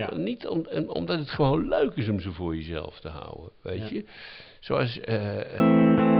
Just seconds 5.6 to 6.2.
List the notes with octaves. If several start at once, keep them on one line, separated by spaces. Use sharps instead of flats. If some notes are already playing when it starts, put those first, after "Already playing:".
Already playing: E3 A3 C4 E5
E3 A3 C4